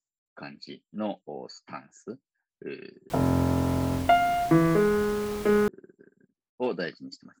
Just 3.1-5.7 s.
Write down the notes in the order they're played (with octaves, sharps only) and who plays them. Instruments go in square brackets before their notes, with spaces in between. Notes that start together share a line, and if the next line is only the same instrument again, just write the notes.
[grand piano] F1
F5
E3
G#3
G#3